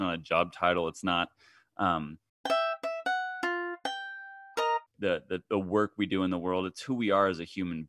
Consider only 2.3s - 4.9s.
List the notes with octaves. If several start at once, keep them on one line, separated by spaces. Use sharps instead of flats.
E5 G5
E5
F#5
F4
G5
A#4 D#5 A#5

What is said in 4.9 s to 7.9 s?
the, the, the work we do in the world. It's who we are as a human